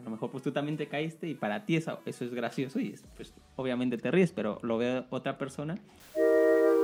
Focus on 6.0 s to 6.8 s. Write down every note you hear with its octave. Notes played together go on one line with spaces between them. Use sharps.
E4 G4 A#4 D#5